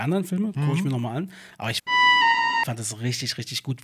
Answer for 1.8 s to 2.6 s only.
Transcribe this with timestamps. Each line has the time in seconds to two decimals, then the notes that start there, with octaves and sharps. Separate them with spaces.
1.90 B5
2.21 A#5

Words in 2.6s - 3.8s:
fand das richtig, richtig gut,